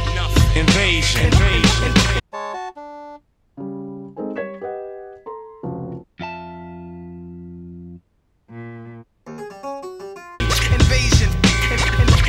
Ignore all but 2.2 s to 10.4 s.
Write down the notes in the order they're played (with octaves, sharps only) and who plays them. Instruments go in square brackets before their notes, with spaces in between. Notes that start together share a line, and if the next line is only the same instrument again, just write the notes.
[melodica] G#3 C#5 A5
F#4 A5
D4
[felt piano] C#3 G3
G#3 C4 D#4 A4 C5 G#5
G3 C#5 G#6 B6 E7
G4 B4 D#5 F#5
A4 A#5 C6
F1 C#2 F3 F#4
[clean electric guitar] F2 F4 E5 A5
[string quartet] A#2
[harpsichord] D#2
G#4
G3
C#4
F#4
G3
F4